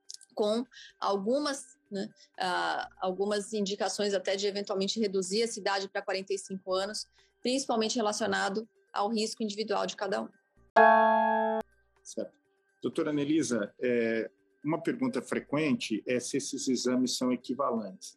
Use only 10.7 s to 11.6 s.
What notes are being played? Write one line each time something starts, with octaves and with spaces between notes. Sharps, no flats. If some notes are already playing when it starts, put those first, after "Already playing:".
A3 F5 G#5